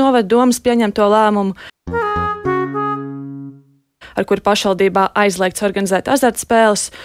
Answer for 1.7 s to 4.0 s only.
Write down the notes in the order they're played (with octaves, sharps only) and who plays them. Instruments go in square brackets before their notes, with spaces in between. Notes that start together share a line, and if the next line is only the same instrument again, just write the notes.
[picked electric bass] F2
[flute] A#4
G#4
[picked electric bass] F2
[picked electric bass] C#3 [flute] F#4
[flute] G#4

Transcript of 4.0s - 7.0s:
ar kuru pašvaldībā aizliegts organizēt azartspēles,